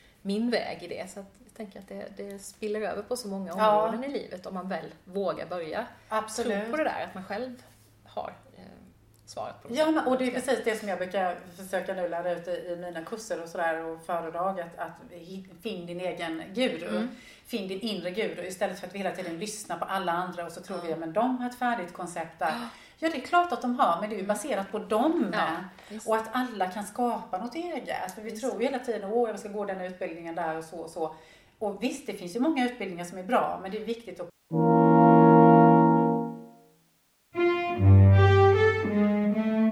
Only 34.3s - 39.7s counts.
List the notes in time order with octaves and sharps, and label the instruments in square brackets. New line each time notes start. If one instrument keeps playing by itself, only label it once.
[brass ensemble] E3 A#3 C#4 F4 A#4
[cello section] F4
G2
G4
A4
G#3
A3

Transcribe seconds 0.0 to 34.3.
min väg i det. Så jag tänker att det, det spiller över på så många Ja. områden i livet om man väl vågar börja tro Absolut. på det där, att man själv har svaret på det. Ja, men, och det är precis det som jag brukar försöka nu lära ut i, mina kurser och sådär och föredrag. Att, att finn din egen guru. Mm. Finn din inre guru istället för att vi hela tiden lyssnar på alla andra och så tror vi att men de har ett färdigt koncept där. Ja, det är klart att de har, men det är ju baserat på dem Ja, visst. Och att alla kan skapa något eget. För vi tror ju hela tiden, åh, jag ska gå den här utbildningen där och så och så. Och visst, det finns ju många utbildningar som är bra, men det är viktigt att